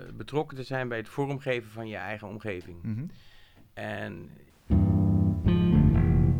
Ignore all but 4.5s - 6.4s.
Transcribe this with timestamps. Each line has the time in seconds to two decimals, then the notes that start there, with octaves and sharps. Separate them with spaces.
4.70 E2 G2 A#2
5.44 F#1 G#2 B2 F3
5.72 G1 F2 D3 A3
5.90 F1 B1 A#2 E3